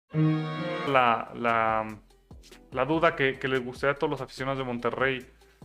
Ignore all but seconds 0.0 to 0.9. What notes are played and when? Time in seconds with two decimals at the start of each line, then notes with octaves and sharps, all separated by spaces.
0.13 D#3 B3 D#4 A#4 C#5
0.55 F3